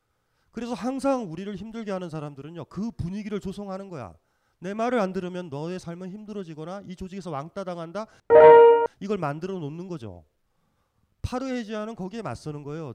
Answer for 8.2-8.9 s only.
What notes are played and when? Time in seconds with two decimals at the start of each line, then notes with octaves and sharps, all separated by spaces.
8.30 A#4
8.35 D#5
8.40 A#4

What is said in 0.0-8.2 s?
그래서 항상 우리를 힘들게 하는 사람들은요. 그 분위기를 조성하는 거야. 내 말을 안 들으면 너의 삶은 힘들어지거나 이 조직에서 왕따 당한다.